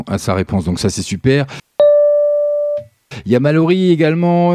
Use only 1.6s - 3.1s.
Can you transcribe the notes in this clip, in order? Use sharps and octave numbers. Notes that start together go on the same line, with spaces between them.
D5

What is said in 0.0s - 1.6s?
sa réponse. Donc ça c'est super.